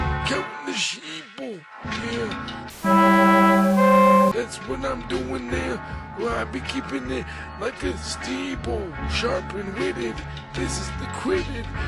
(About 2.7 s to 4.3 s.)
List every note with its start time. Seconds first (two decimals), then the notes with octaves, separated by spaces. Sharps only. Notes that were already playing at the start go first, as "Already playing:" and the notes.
2.84 G3 E4 C#5 G5
3.77 C5